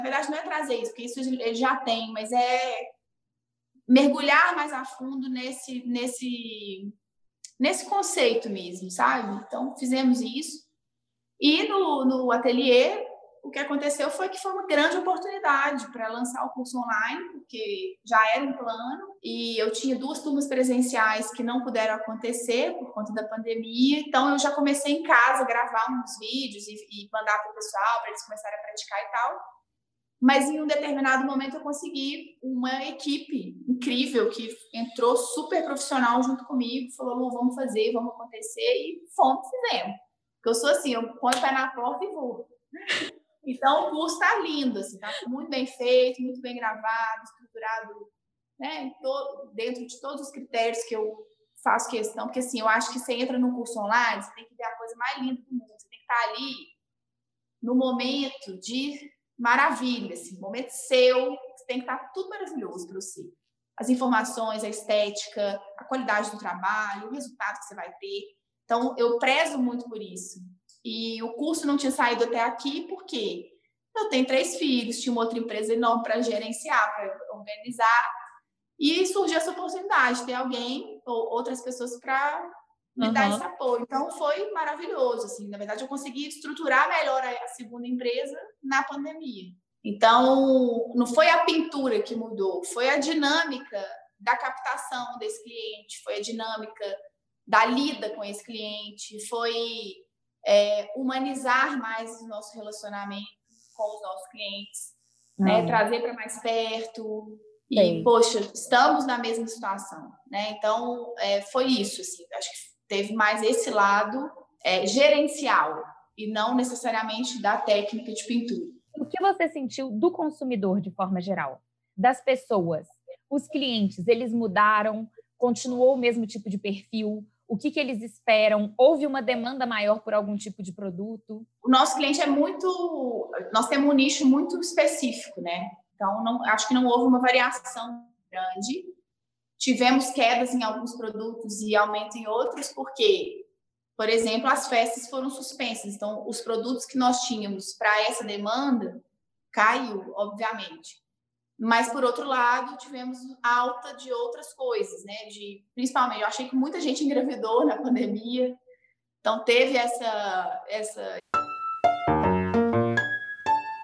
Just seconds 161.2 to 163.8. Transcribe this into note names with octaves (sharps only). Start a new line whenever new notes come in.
E6
F5
D#2
F#2
A#3
A#2
G#6
A5